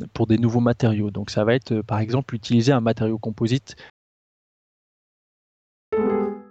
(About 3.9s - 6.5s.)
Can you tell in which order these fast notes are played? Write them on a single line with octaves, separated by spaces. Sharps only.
A4 G#3 B3 G3 G#4